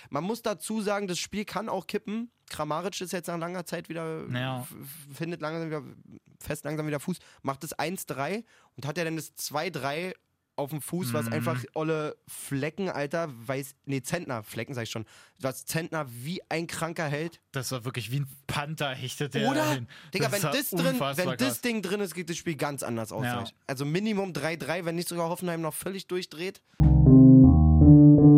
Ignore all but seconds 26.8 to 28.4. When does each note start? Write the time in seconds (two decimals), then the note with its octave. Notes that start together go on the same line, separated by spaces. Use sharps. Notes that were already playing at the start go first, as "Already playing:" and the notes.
Already playing: C2 D#3
27.06 C3
27.44 D#2
27.81 D3
28.18 D3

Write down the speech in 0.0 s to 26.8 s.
Man muss dazu sagen, das Spiel kann auch kippen. Kramaric ist jetzt nach langer Zeit wieder, Ja. f- f- findet langsam wieder, fest langsam wieder Fuß, macht das 1-3 und hat ja dann das 2-3 auf dem Fuß, Mhm. was einfach olle Flecken, Alter, weiß, nee, Zentner, Flecken sag ich schon, was Zentner wie ein Kranker hält. Das war wirklich wie ein Panther hechtet der Oder? dahin. Digga, wenn war das drin, wenn das. Ding drin ist, geht das Spiel ganz anders aus. Ja. Also Minimum 3-3, wenn nicht sogar Hoffenheim noch völlig durchdreht.